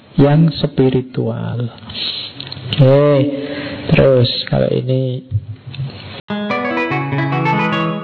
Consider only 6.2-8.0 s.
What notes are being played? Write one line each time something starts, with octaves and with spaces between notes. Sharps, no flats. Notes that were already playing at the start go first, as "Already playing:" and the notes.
G#3
B3 D5
C#5
E4
B4
C#3 F#4
C#3
E4
E3 F#4
A4
G#3
B4
E3 C#5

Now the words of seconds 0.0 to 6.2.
yang spiritual. Oke, terus kalau ini,